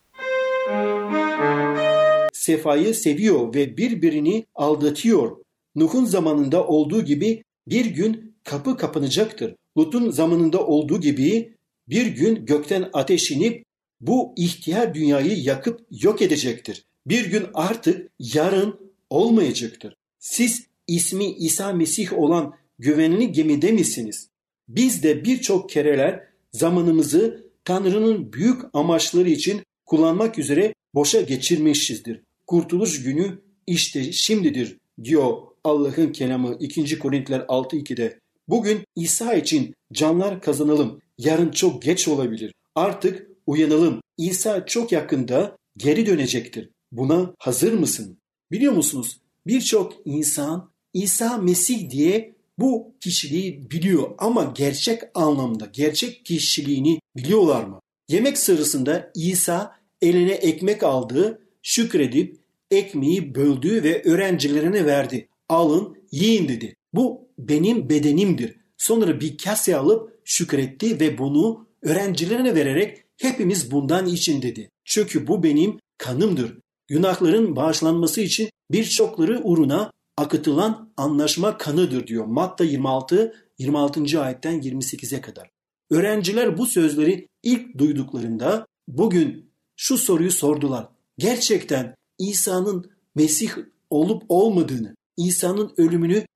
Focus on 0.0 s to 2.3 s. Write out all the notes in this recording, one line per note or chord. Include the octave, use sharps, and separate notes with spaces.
C5
G#3
D#4
D3
D#5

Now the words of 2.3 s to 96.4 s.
sefayı seviyor ve birbirini aldatıyor. Nuh'un zamanında olduğu gibi bir gün kapı kapanacaktır. Lut'un zamanında olduğu gibi bir gün gökten ateş inip bu ihtiyar dünyayı yakıp yok edecektir. Bir gün artık yarın olmayacaktır. Siz ismi İsa Mesih olan güvenli gemide misiniz? Biz de birçok kereler zamanımızı Tanrı'nın büyük amaçları için kullanmak üzere boşa geçirmişizdir. Kurtuluş günü işte şimdidir diyor Allah'ın kelamı 2. Korintiler 6.2'de. Bugün İsa için canlar kazanalım. Yarın çok geç olabilir. Artık uyanalım. İsa çok yakında geri dönecektir. Buna hazır mısın? Biliyor musunuz? Birçok insan İsa Mesih diye bu kişiliği biliyor ama gerçek anlamda gerçek kişiliğini biliyorlar mı? Yemek sırasında İsa eline ekmek aldı, şükredip ekmeği böldü ve öğrencilerine verdi. Alın, yiyin dedi. Bu benim bedenimdir. Sonra bir kase alıp şükretti ve bunu öğrencilerine vererek hepimiz bundan için dedi. Çünkü bu benim kanımdır. Günahların bağışlanması için birçokları uğruna akıtılan anlaşma kanıdır diyor. Matta 26 26. ayetten 28'e kadar. Öğrenciler bu sözleri ilk duyduklarında bugün şu soruyu sordular. Gerçekten İsa'nın Mesih olup olmadığını, İsa'nın ölümünü